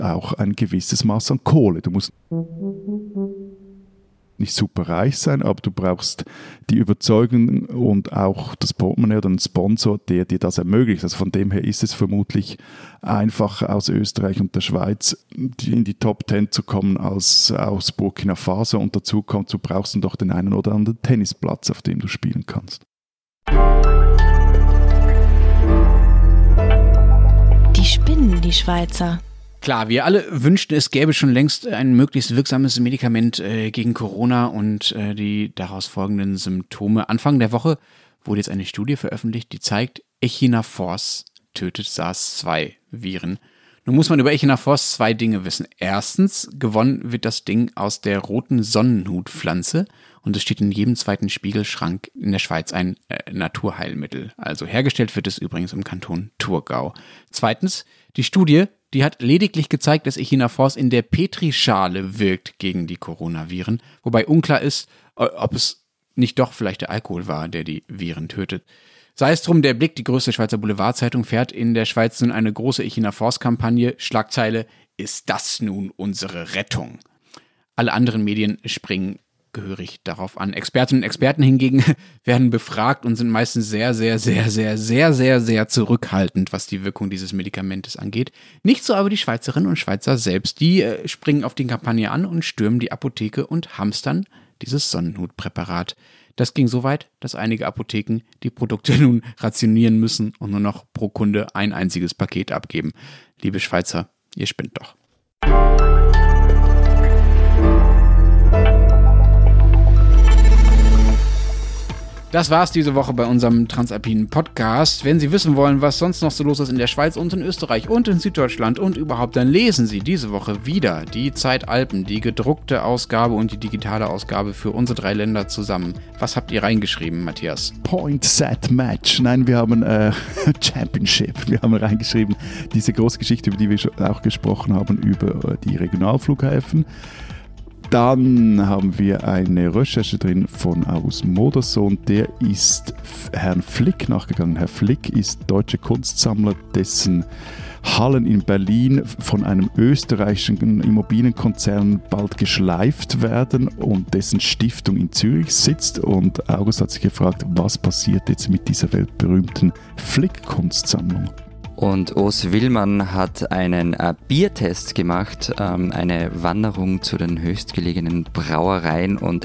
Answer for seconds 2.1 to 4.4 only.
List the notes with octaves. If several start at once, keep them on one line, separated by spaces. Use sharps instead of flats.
E3
G3
G#3
G3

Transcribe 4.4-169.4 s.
nicht super reich sein, aber du brauchst die Überzeugung und auch das Portemonnaie oder einen Sponsor, der dir das ermöglicht. Also von dem her ist es vermutlich einfacher aus Österreich und der Schweiz in die Top Ten zu kommen als aus Burkina Faso und dazu kommt, du brauchst dann doch den einen oder anderen Tennisplatz, auf dem du spielen kannst. Die spinnen, die Schweizer. Klar, wir alle wünschten, es gäbe schon längst ein möglichst wirksames Medikament äh, gegen Corona und äh, die daraus folgenden Symptome. Anfang der Woche wurde jetzt eine Studie veröffentlicht, die zeigt, Echinafors tötet SARS-2-Viren. Nun muss man über Echinafors zwei Dinge wissen. Erstens, gewonnen wird das Ding aus der roten Sonnenhutpflanze und es steht in jedem zweiten Spiegelschrank in der Schweiz ein äh, Naturheilmittel. Also hergestellt wird es übrigens im Kanton Thurgau. Zweitens, die Studie, die hat lediglich gezeigt, dass Echinafors in der Petrischale wirkt gegen die Coronaviren, wobei unklar ist, ob es nicht doch vielleicht der Alkohol war, der die Viren tötet. Sei es drum, der Blick, die größte Schweizer Boulevardzeitung, fährt in der Schweiz nun eine große Echinafors-Kampagne. Schlagzeile, ist das nun unsere Rettung? Alle anderen Medien springen gehörig darauf an. Expertinnen und Experten hingegen werden befragt und sind meistens sehr, sehr, sehr, sehr, sehr, sehr, sehr zurückhaltend, was die Wirkung dieses Medikamentes angeht. Nicht so aber die Schweizerinnen und Schweizer selbst. Die äh, springen auf die Kampagne an und stürmen die Apotheke und hamstern dieses Sonnenhutpräparat. Das ging so weit, dass einige Apotheken die Produkte nun rationieren müssen und nur noch pro Kunde ein einziges Paket abgeben. Liebe Schweizer, ihr spinnt doch. Das war's diese Woche bei unserem Transalpinen Podcast. Wenn Sie wissen wollen, was sonst noch so los ist in der Schweiz und in Österreich und in Süddeutschland und überhaupt, dann lesen Sie diese Woche wieder die Zeit Alpen, die gedruckte Ausgabe und die digitale Ausgabe für unsere drei Länder zusammen. Was habt ihr reingeschrieben, Matthias? Point Set Match. Nein, wir haben äh, Championship. Wir haben reingeschrieben diese große Geschichte, über die wir auch gesprochen haben, über äh, die Regionalflughäfen. Dann haben wir eine Recherche drin von August Modersohn. Der ist Herrn Flick nachgegangen. Herr Flick ist deutscher Kunstsammler, dessen Hallen in Berlin von einem österreichischen Immobilienkonzern bald geschleift werden und dessen Stiftung in Zürich sitzt. Und August hat sich gefragt, was passiert jetzt mit dieser weltberühmten Flick-Kunstsammlung? Und Urs Willmann hat einen äh, Biertest gemacht, ähm, eine Wanderung zu den höchstgelegenen Brauereien und